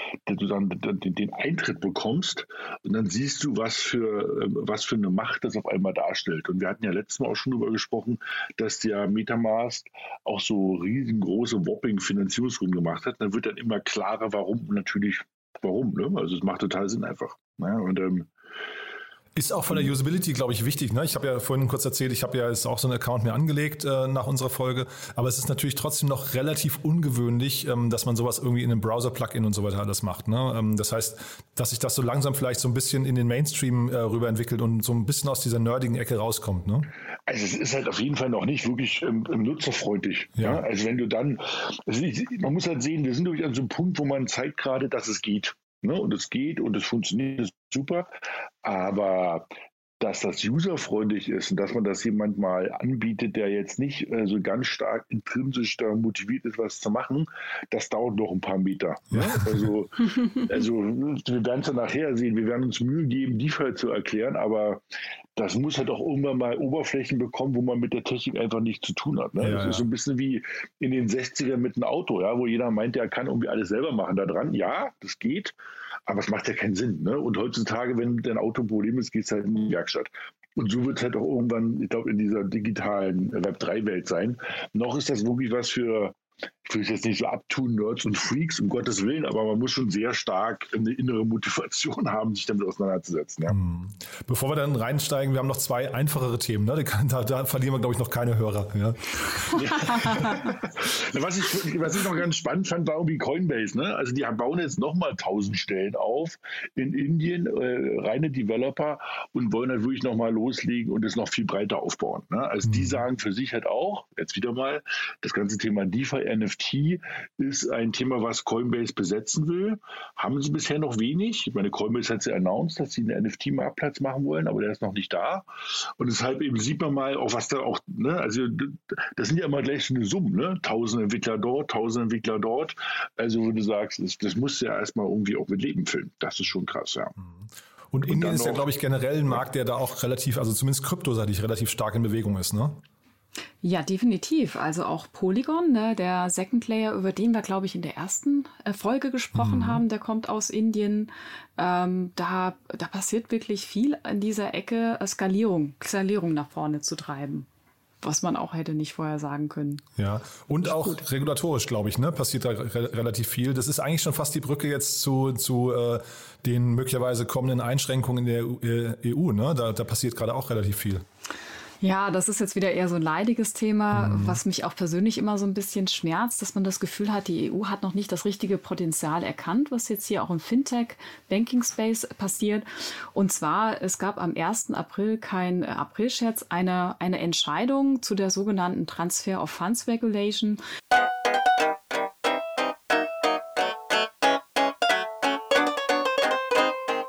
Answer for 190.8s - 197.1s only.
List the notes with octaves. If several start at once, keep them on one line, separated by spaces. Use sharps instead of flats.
F3 G#3 B3 F#5
F3 G#3 B3
G5
F#5
C3 D#3 G3
C3 D#3 G3
E3 G3 C4 D#4 E5
E3 G3 C4 D#4
F#3 A#3 D#4 E5
F#3 A#3 D#4
B2 F#3 A3
B2 F#3 A3
E3 G#3 C#4
E3 G#3 C#4
F5
F#3 A3 E5
F#3 A3 C#4
C#5
F#3 B3 D4 D5
D5
C#5
F#3 B3 D4 C#5
C5
C#5
B2 G#3 C4 D#4
C5
B4
B2 G#3 C4 D#4 C5
D#3 G#3 C4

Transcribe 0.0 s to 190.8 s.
du dann den Eintritt bekommst und dann siehst du, was für, ähm, was für eine Macht das auf einmal darstellt. Und wir hatten ja letztes Mal auch schon darüber gesprochen, dass der Metamask auch so riesengroße Whopping-Finanzierungsrunden gemacht hat. Dann wird dann immer klarer, warum natürlich, warum. Ne? Also es macht total Sinn einfach. Ne? Und ähm, ist auch von der Usability, glaube ich, wichtig. Ne? Ich habe ja vorhin kurz erzählt, ich habe ja jetzt auch so einen Account mir angelegt äh, nach unserer Folge. Aber es ist natürlich trotzdem noch relativ ungewöhnlich, ähm, dass man sowas irgendwie in einem Browser-Plugin und so weiter alles macht. Ne? Ähm, das heißt, dass sich das so langsam vielleicht so ein bisschen in den Mainstream äh, rüber entwickelt und so ein bisschen aus dieser nerdigen Ecke rauskommt. Ne? Also es ist halt auf jeden Fall noch nicht wirklich ähm, nutzerfreundlich. Ja. ja. Also wenn du dann, also ich, man muss halt sehen, wir sind durch an so einem Punkt, wo man zeigt gerade, dass es geht. Ne? Und es geht und es funktioniert super. Aber dass das userfreundlich ist und dass man das jemand mal anbietet, der jetzt nicht äh, so ganz stark intrinsisch da motiviert ist, was zu machen, das dauert noch ein paar Meter. Ne? Also, also wir werden es dann nachher sehen. Wir werden uns Mühe geben, die Fall zu erklären, aber das muss halt auch irgendwann mal Oberflächen bekommen, wo man mit der Technik einfach nichts zu tun hat. Ne? Ja, das ist so ein bisschen wie in den 60ern mit einem Auto, ja, wo jeder meint, er kann irgendwie alles selber machen da dran. Ja, das geht, aber es macht ja keinen Sinn. Ne? Und heutzutage, wenn dein Auto ein Problem ist, gehst du halt in die Werkstatt. Und so wird es halt auch irgendwann, ich glaube, in dieser digitalen Web3-Welt sein. Noch ist das wirklich was für ich will es jetzt nicht so abtun, Nerds und Freaks, um Gottes Willen, aber man muss schon sehr stark eine innere Motivation haben, sich damit auseinanderzusetzen. Ja. Hm. Bevor wir dann reinsteigen, wir haben noch zwei einfachere Themen. Ne? Da, da, verlieren wir, glaube ich, noch keine Hörer. Ja. ja. was, ich, was ich noch ganz spannend fand, war irgendwie Coinbase. Ne? Also die bauen jetzt nochmal 1000 Stellen auf in Indien, äh, reine Developer und wollen halt wirklich nochmal loslegen und es noch viel breiter aufbauen. Ne? Also mhm. die hm. sagen für sich halt auch, jetzt wieder mal, das ganze Thema DeFi, NFT NFT ist ein Thema, was Coinbase besetzen will. Haben sie bisher noch wenig. Ich meine, Coinbase hat sie announced, dass sie einen NFT-Marktplatz machen wollen, aber der ist noch nicht da. Und deshalb eben sieht man mal, auch was da auch, ne, also das sind ja immer gleich so eine Summe, ne? Tausend Entwickler dort, tausend Entwickler dort. Also, wo du sagst, das, das musst du ja erstmal irgendwie auch mit Leben füllen. Das ist schon krass, ja. Mhm. Und, und Indien ist ja, glaube ich, generell ein Markt, der da auch relativ, also zumindest kryptoseitig relativ stark in Bewegung ist, ne? Ja, definitiv. Also auch Polygon, ne, der Second Layer, über den wir, glaube ich, in der ersten äh, Folge gesprochen mhm. haben, der kommt aus Indien. Ähm, da, da passiert wirklich viel in dieser Ecke, äh, Skalierung, Skalierung nach vorne zu treiben was man auch hätte nicht vorher sagen können. Ja, und auch gut. regulatorisch, glaube ich, ne, passiert da re relativ viel. Das ist eigentlich schon fast die Brücke jetzt zu, zu äh, den möglicherweise kommenden Einschränkungen in der EU. Äh, e ne? Da, da passiert gerade auch relativ viel. Ja, das ist jetzt wieder eher so ein leidiges Thema, mhm. was mich auch persönlich immer so ein bisschen schmerzt, dass man das Gefühl hat, die EU hat noch nicht das richtige Potenzial erkannt, was jetzt hier auch im Fintech Banking Space passiert. Und zwar, es gab am 1. April kein äh, Aprilscherz, eine, eine Entscheidung zu der sogenannten Transfer of Funds Regulation,